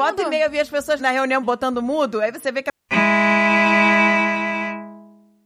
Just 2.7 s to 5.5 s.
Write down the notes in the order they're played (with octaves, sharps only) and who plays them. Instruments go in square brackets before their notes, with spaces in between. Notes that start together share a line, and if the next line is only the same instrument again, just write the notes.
[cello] G#3 E4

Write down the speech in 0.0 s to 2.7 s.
volta e meia eu vi as pessoas na reunião botando mudo, aí você vê que